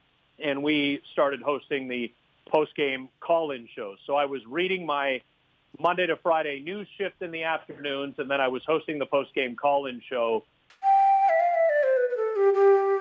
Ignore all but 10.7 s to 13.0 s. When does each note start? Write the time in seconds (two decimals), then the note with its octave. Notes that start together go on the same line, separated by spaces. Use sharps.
10.83 G5
11.29 E5
11.40 F5
11.54 E5
11.69 D5
11.83 C5
11.97 B4
12.10 B4
12.17 A4
12.36 G4
12.54 G4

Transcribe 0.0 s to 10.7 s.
and we started hosting the post-game call-in shows. So I was reading my Monday to Friday news shift in the afternoons, and then I was hosting the post-game call-in show